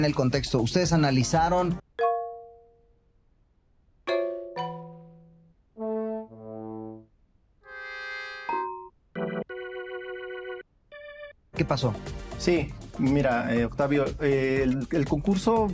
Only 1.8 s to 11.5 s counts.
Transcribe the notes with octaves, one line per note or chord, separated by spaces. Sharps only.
A#4 F5 C#6
F4 F#4 C5 C#5 E5
E3 F#5 B5
A3
A2
G4 G#4 C5
F#4 A#5
E3 F#3 A3 G4 B4
F#4 B4
D5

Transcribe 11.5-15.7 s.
¿Qué pasó? Sí, mira, eh, Octavio, eh, el, el concurso